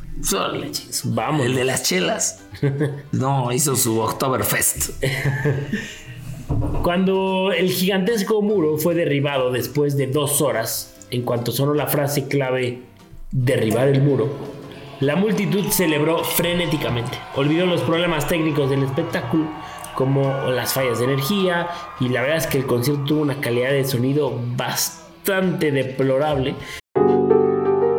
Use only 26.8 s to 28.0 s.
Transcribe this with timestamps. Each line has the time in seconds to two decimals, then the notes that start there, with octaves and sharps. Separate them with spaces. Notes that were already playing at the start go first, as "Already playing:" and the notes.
26.95 G2 D3 G3 B3 F#4 G#4
27.30 G4 A4
27.65 G4
27.81 A#4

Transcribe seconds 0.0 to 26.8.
Sole, vamos. El de las chelas. No, hizo su Oktoberfest. Cuando el gigantesco muro fue derribado después de dos horas, en cuanto sonó la frase clave derribar el muro, la multitud celebró frenéticamente. Olvidó los problemas técnicos del espectáculo, como las fallas de energía, y la verdad es que el concierto tuvo una calidad de sonido bastante deplorable,